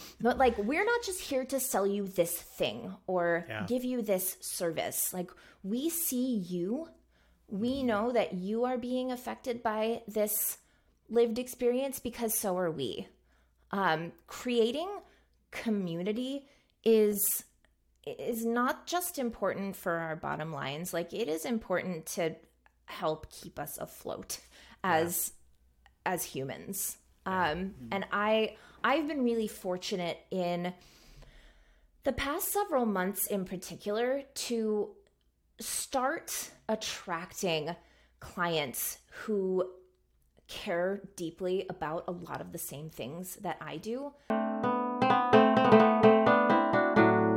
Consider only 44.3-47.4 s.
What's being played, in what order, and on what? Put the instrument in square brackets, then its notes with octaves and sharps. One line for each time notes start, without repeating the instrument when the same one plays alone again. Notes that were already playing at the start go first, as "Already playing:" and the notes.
Already playing: [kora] A3 C4 D4
B3
C4
B3
A3 C4
C4
B3
A3 C4
B3
A3 C4
B3 D4
C4 E4
D4 F#4
A2 F#3 D4 F#4